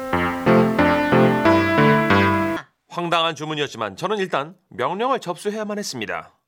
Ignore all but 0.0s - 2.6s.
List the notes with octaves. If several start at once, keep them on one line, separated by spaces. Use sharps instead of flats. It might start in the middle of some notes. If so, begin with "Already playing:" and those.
Already playing: C4
F2
C3 F3 A3
F2 D4
C3 F3 A3
G2 E4
D3 A3
G2